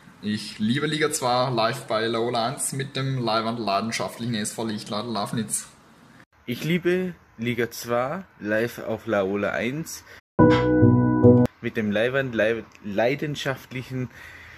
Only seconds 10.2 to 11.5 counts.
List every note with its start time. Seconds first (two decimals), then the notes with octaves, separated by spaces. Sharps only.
10.39 B1 B4
10.81 B2
11.23 B2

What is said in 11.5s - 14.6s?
mit dem Leihwand leidenschaftlichen